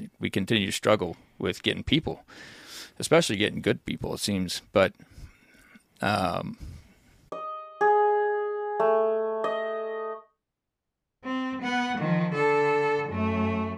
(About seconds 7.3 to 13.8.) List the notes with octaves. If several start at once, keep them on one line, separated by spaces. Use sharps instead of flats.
D#5
G#4
A3
D#5
C4
B3 F#5
D#3 F3
D3 A4
F#2 A3